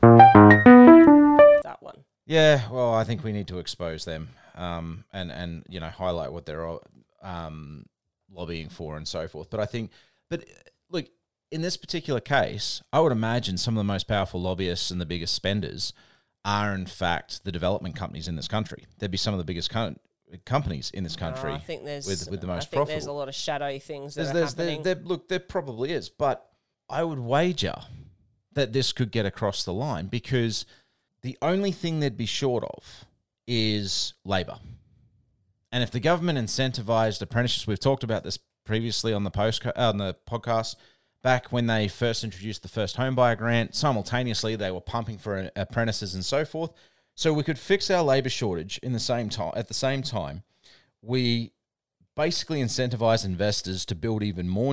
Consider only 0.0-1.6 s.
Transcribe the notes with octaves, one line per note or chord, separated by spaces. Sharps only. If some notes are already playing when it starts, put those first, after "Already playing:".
A#2
G5
G#2
A#6
B3
E4
D4
D5